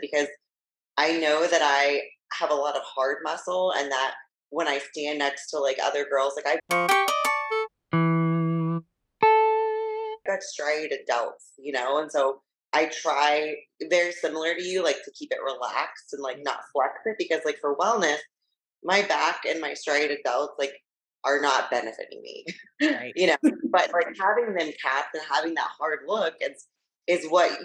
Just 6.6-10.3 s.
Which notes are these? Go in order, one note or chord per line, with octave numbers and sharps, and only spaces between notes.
F3 C#6
G4 G5 C#6
D5 D#5
A5 C#6
A4
E3
A4